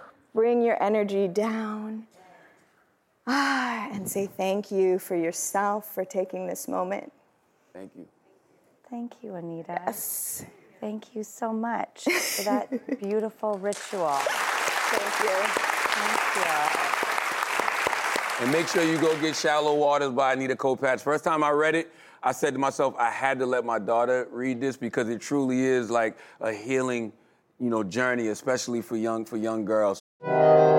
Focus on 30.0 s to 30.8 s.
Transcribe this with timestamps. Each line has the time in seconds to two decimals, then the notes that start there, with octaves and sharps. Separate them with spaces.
30.23 C3 D#3 F#3 B4
30.39 D#5
30.56 C5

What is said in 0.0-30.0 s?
Bring your energy down. Ah, and say thank you for yourself for taking this moment. Thank you. Thank you, Anita. Yes. Thank you so much for that beautiful ritual. Thank you. Thank you. And make sure you go get Shallow Waters by Anita Kopacz. First time I read it, I said to myself, I had to let my daughter read this because it truly is like a healing, you know, journey, especially for young for young girls.